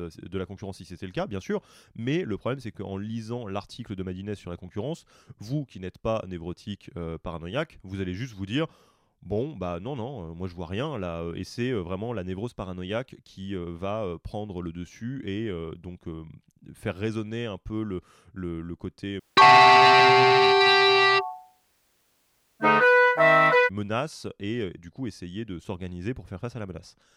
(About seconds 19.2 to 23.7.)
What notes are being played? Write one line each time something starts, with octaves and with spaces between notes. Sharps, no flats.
G4 E5 F#5 A5 C#6
G#2 D3 A3 D#4
B4
D#3 C4 E5
B4